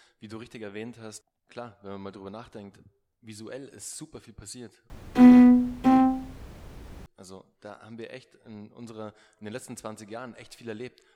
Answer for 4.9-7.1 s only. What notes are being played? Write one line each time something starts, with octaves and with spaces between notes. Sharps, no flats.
B3
C4